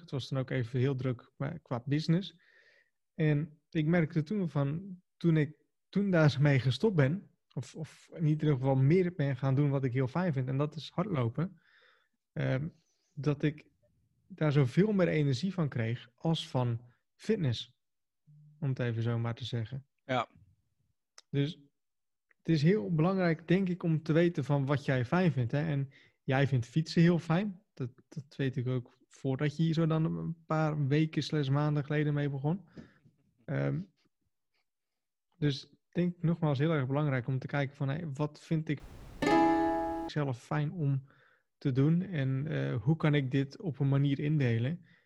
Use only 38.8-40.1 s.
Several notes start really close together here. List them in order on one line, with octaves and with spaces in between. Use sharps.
D4 G#4 E4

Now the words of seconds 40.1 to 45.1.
zelf fijn om te doen en uh, hoe kan ik dit op een manier indelen